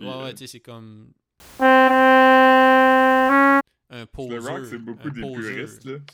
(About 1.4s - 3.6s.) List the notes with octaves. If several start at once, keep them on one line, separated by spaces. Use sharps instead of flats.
C4
C4
C#4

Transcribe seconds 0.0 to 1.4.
euh, tu sais, c'est comme